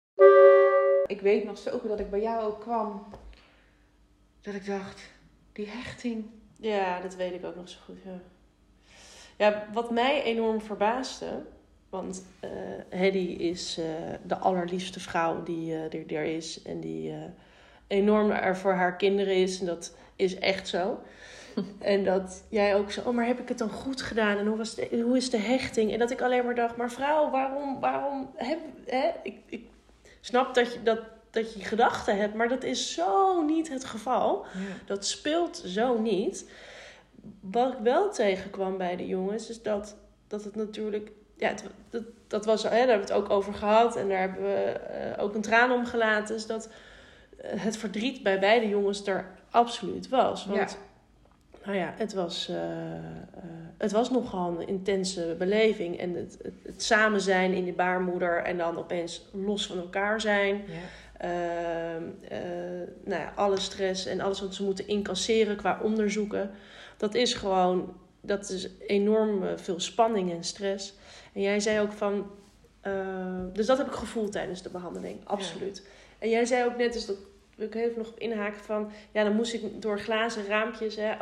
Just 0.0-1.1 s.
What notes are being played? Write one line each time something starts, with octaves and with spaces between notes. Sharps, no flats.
G4 C#5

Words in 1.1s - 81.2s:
ik weet nog zo goed dat ik bij jou ook kwam. Dat ik dacht, die hechting. Ja, dat weet ik ook nog zo goed. Ja, ja wat mij enorm verbaasde. Want eh Hedy is eh, de allerliefste vrouw die, eh, die er is. En die enorm er voor haar kinderen is. En dat is echt zo. en dat jij ook zo, oh, maar heb ik het dan goed gedaan? En hoe, was de, hoe is de hechting? En dat ik alleen maar dacht, maar vrouw, waarom, waarom heb... Hè? Ik, ik snap dat je, dat, dat je gedachten hebt, maar dat is zo niet het geval. Ja. Dat speelt zo niet. Wat ik wel tegenkwam bij de jongens, is dat, dat het natuurlijk. Ja, het, dat, dat was, hè, daar hebben we het ook over gehad en daar hebben we eh, ook een traan om gelaten. Is dat eh, het verdriet bij beide jongens er absoluut was. Want, nou ja, het was, eh, het was nogal een intense beleving. En het, het, het samen zijn in de baarmoeder en dan opeens los van elkaar zijn. Ja. Ehm, eh, nou ja, alle stress en alles wat ze moeten incasseren qua onderzoeken. Dat is gewoon, dat is enorm veel spanning en stress. En jij zei ook van, dus dat heb ik gevoeld tijdens de behandeling, absoluut. En jij zei ook net, dus dat wil ik even nog op inhaken van, ja, dan moest ik door glazen raampjes, hè,